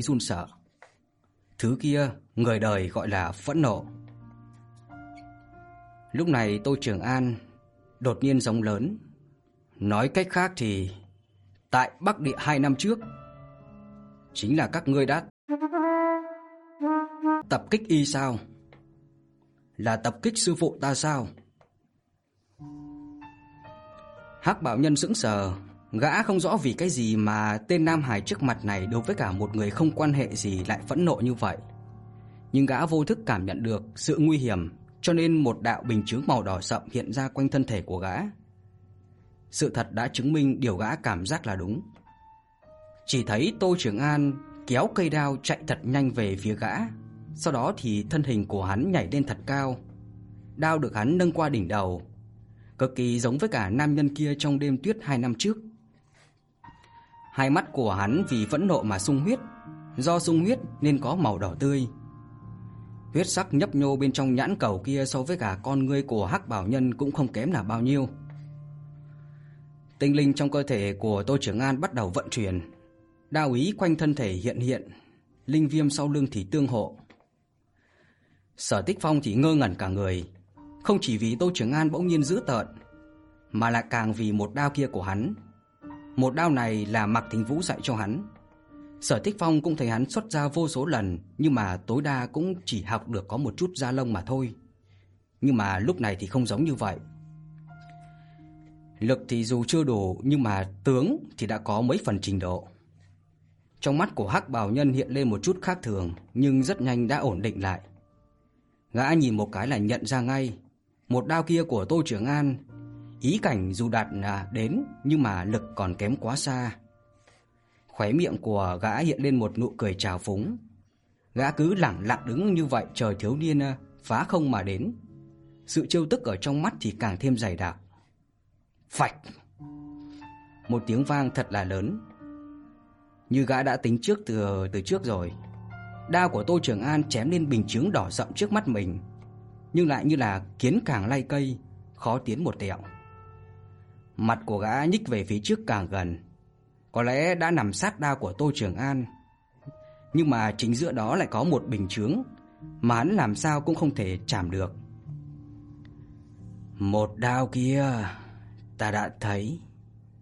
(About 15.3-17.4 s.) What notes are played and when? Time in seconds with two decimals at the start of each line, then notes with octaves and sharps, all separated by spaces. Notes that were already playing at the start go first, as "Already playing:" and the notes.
15.49 D4
15.60 D#4
15.72 F4
15.78 D#4
15.83 E4
16.80 D4
16.87 D#4
17.22 D#4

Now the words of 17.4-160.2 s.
tập kích y sao? Là tập kích sư phụ ta sao? Hắc Bảo Nhân sững sờ, gã không rõ vì cái gì mà tên Nam Hải trước mặt này đối với cả một người không quan hệ gì lại phẫn nộ như vậy. Nhưng gã vô thức cảm nhận được sự nguy hiểm cho nên một đạo bình chướng màu đỏ sậm hiện ra quanh thân thể của gã. Sự thật đã chứng minh điều gã cảm giác là đúng. Chỉ thấy Tô Trường An kéo cây đao chạy thật nhanh về phía gã, Sau đó thì thân hình của hắn nhảy lên thật cao. Đao được hắn nâng qua đỉnh đầu, cực kỳ giống với cả nam nhân kia trong đêm tuyết hai năm trước. Hai mắt của hắn vì phẫn nộ mà sung huyết, do sung huyết nên có màu đỏ tươi. Huyết sắc nhấp nhô bên trong nhãn cầu kia so với cả con ngươi của Hắc Bảo Nhân cũng không kém là bao nhiêu. Tinh linh trong cơ thể của Tô Trưởng An bắt đầu vận chuyển, đao ý quanh thân thể hiện hiện, linh viêm sau lưng thì tương hộ. Sở Tích Phong thì ngơ ngẩn cả người, không chỉ vì Tô Trưởng An bỗng nhiên dữ tợn, mà lại càng vì một đao kia của hắn. Một đao này là Mạc Thính Vũ dạy cho hắn. Sở Tích Phong cũng thấy hắn xuất ra vô số lần, nhưng mà tối đa cũng chỉ học được có một chút da lông mà thôi. Nhưng mà lúc này thì không giống như vậy. Lực thì dù chưa đủ, nhưng mà tướng thì đã có mấy phần trình độ. Trong mắt của Hắc Bảo Nhân hiện lên một chút khác thường, nhưng rất nhanh đã ổn định lại. Gã nhìn một cái là nhận ra ngay, một đao kia của Tô Trường An, ý cảnh dù đạt là đến nhưng mà lực còn kém quá xa. Khóe miệng của gã hiện lên một nụ cười trào phúng. Gã cứ lẳng lặng đứng như vậy chờ thiếu niên ờ, phá không mà đến. Sự trêu tức ở trong mắt thì càng thêm dày đặc. Phạch! Một tiếng vang thật là lớn. Như gã đã tính trước từ từ trước rồi. Đao của Tô Trường An chém lên bình chướng đỏ rậm trước mắt mình, nhưng lại như là kiến càng lay cây, khó tiến một tẹo. Mặt của gã nhích về phía trước càng gần, có lẽ đã nằm sát đao của Tô Trường An. Nhưng mà chính giữa đó lại có một bình chướng mà hắn làm sao cũng không thể chạm được. Một đao kia, ta đã thấy.